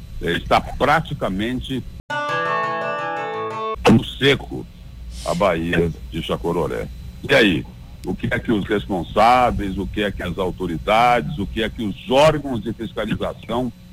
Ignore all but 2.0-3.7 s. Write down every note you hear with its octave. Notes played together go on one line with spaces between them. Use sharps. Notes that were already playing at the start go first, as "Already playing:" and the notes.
D4
E3
A3
E3
D4
E3
A3
A2
A3